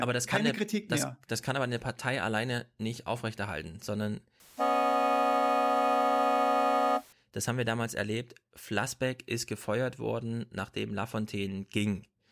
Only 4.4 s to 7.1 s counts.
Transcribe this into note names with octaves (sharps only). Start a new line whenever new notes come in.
B3 C#4 D#5